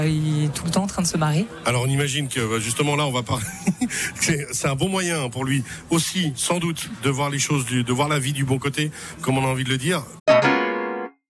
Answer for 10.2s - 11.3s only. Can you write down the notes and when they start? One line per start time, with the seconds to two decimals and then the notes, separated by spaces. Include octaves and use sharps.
10.28 B2 A3 C#4 D#5
10.42 G#3 A#3 B3 C#4 F4 F#4